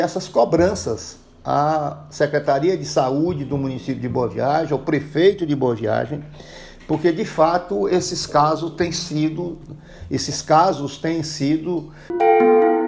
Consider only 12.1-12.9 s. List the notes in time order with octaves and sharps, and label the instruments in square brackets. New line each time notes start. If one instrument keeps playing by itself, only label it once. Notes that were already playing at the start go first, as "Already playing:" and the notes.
Already playing: [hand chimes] F4
A4 F5 G5
B3
E4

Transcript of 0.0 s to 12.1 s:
essas cobranças à Secretaria de Saúde do município de Boa Viagem, ao prefeito de Boa Viagem, porque de fato esses casos têm sido, esses casos têm sido